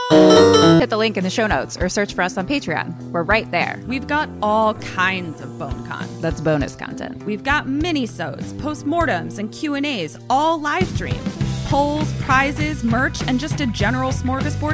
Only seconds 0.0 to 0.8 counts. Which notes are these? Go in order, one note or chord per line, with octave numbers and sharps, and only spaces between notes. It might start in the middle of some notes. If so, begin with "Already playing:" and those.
Already playing: B4
D#3 F#3
A4
G2 A#4
A4
E3